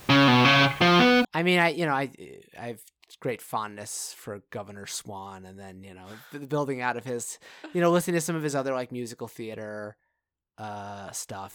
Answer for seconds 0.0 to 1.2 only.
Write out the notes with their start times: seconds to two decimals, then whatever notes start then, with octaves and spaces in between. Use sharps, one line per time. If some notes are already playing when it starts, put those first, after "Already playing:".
0.10 C#3
0.28 B2
0.45 C#3
0.82 F3
0.99 B3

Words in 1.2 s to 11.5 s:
I mean, I you know I I have great fondness for Governor Swann, and then you know the building out of his you know listening to some of his other like musical theater uh stuff.